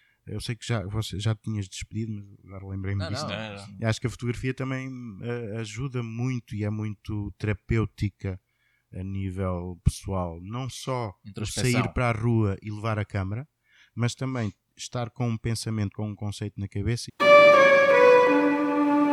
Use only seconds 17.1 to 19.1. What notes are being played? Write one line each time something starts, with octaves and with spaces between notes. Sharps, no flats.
D5
C#5
B4
D4